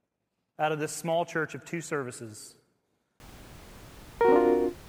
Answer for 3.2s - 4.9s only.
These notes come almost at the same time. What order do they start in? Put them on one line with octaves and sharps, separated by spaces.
A#4 F#4 C4 D4 F4